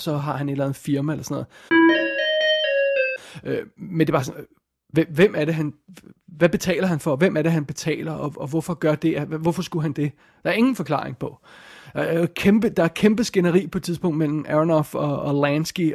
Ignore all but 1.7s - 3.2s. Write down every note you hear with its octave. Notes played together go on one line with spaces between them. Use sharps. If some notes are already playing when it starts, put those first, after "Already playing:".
E4
D#5
C#5
D#5
D#5
C#5
C5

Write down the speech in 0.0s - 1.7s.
så har han et eller andet firma eller sådan